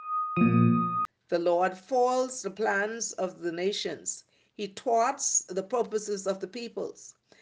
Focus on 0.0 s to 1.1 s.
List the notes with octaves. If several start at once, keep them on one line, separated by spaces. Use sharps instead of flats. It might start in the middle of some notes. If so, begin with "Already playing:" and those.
Already playing: D#6
A#2 F3 D#6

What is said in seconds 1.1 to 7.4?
The Lord foils the plans of the nations. He thwarts the purposes of the peoples.